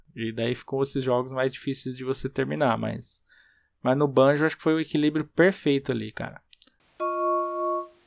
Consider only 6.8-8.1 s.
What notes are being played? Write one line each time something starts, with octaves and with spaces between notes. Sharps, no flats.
F4 D#5 C#6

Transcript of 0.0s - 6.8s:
E daí ficou esses jogos mais difíceis de você terminar, mas. Mas no Banjo acho que foi o equilíbrio perfeito ali, cara.